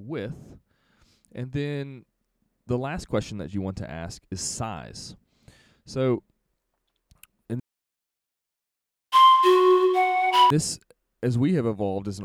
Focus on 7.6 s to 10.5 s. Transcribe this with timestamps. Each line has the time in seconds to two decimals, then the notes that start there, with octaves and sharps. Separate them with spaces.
9.13 C6
9.44 F#4
9.95 F#5
10.33 B5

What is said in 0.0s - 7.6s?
with? And then the last question that you want to ask is size. So, and